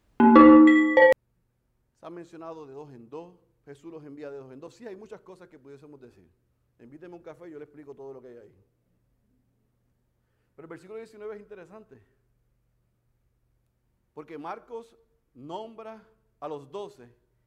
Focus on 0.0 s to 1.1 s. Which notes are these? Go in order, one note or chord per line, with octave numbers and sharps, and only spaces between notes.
A#3
D#4
B6
C5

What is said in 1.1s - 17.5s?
Se ha mencionado de dos en dos, Jesús los envía de dos en dos. Sí, hay muchas cosas que pudiésemos decir. Invíteme un café y yo le explico todo lo que hay ahí. Pero el versículo 19 es interesante. Porque Marcos nombra a los doce